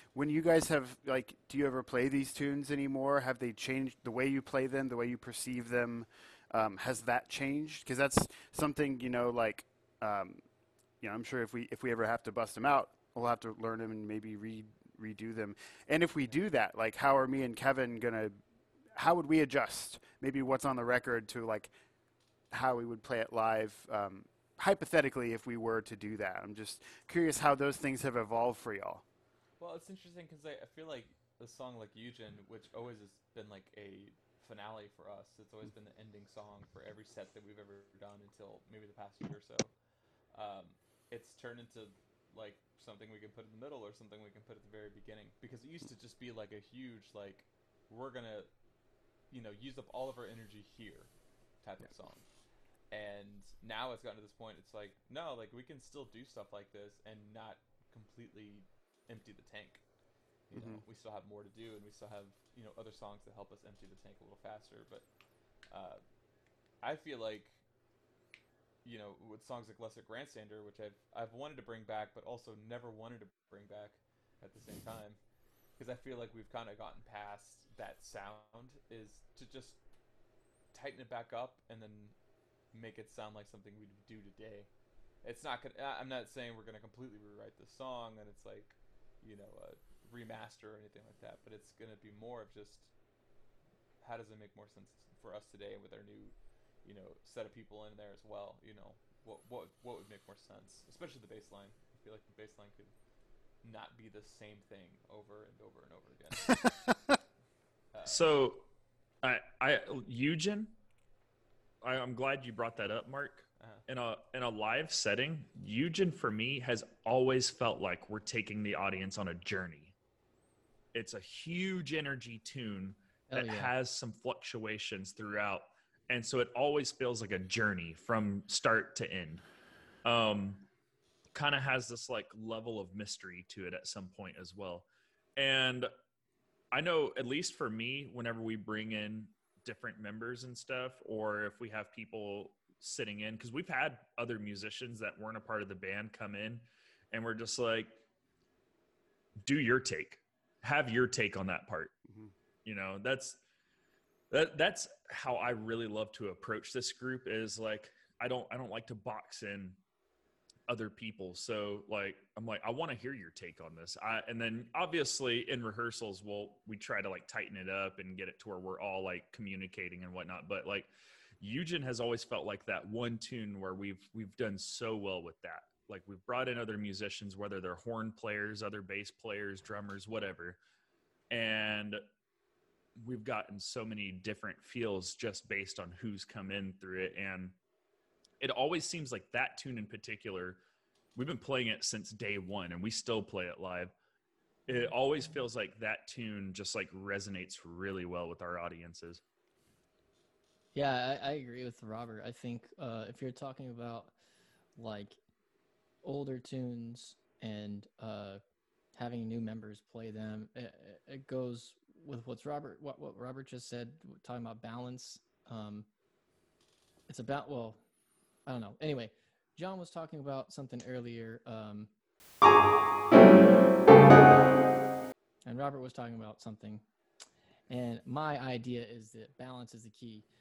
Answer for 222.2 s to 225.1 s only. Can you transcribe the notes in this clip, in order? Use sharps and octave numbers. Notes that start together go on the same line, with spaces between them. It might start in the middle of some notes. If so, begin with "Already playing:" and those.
G#4 G#5 A#5 C#6 D6
F#3 G3 A3 C4 C#4 E4
C#3 G3 A3 G4 A4 C5
C4 D#4 G#4 F#5